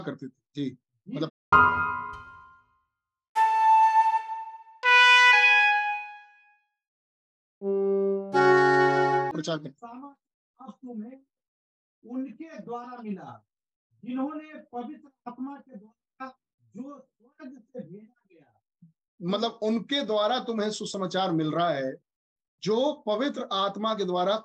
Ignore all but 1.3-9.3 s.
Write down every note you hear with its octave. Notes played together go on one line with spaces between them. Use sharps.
B5 C6 D#6 F6
A5
B4
G#5
G3
C#3 C#4 F#4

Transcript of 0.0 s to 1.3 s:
करते थे। जी। मतलब